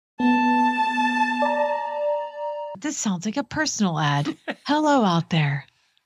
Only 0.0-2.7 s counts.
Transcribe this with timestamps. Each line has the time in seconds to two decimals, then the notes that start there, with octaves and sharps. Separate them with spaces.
0.20 B3 A5
1.42 D5 A#5